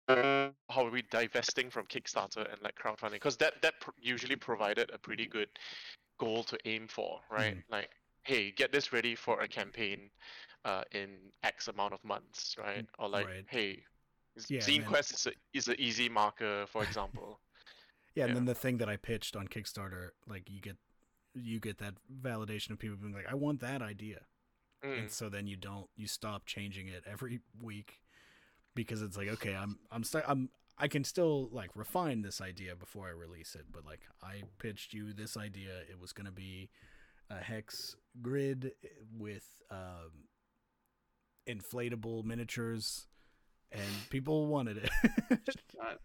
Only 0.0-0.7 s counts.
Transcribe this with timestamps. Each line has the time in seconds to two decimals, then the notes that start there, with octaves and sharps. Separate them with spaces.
0.08 C3
0.15 B2
0.22 C#3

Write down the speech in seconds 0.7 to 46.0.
how are we divesting from Kickstarter and like crowdfunding because that that pr- usually provided a pretty good goal to aim for, right? Like, hey, get this ready for a campaign uh, in X amount of months, right? Or like, Right. hey, Yeah, Zine Quest is a, is an easy marker, for example. Yeah, and Yeah. then the thing that I pitched on Kickstarter, like you get you get that validation of people being like, I want that idea. Mm. And so then you don't you stop changing it every week because it's like, okay, I'm I'm st- I'm I can still like refine this idea before I release it, but like I pitched you this idea, it was gonna be a hex grid with um inflatable miniatures and people wanted it. Shut